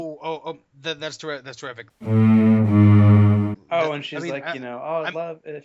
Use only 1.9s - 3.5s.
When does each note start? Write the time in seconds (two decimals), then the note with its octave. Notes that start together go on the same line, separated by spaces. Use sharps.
2.05 A2
2.67 G#2